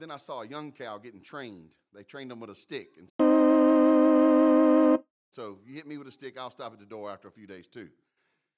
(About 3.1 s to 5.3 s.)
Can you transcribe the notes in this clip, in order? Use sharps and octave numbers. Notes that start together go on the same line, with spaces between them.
C4 D#4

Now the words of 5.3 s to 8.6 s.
so if you hit me with a stick, I'll stop at the door after a few days too.